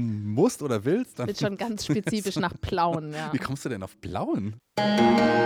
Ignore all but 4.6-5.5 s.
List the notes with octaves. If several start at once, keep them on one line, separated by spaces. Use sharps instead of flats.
G#3
A#2
D#4